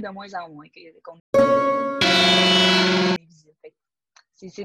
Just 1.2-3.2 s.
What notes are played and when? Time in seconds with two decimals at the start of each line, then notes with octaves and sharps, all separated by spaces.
1.34 C#4 C#5
2.02 F#3 E4 F4